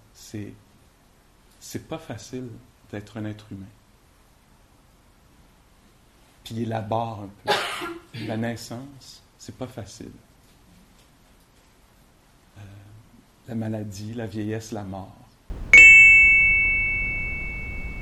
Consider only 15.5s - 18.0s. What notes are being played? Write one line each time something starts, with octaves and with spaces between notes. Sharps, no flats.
C#7 E7